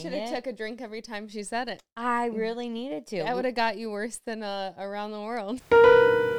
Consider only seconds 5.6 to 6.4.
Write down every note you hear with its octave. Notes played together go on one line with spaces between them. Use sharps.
A#4
B4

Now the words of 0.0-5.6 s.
You should have took a drink every time she said it. I really needed to. That would have got you worse than uh, around the world.